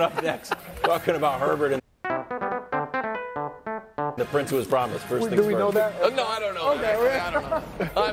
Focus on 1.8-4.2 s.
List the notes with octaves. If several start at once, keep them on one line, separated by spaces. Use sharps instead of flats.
F#4
C3 E4
B3
G3 B3
B3
D3 C4
C4
A3
B4
D3
A3
D3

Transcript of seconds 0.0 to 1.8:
up next, talking about Herbert and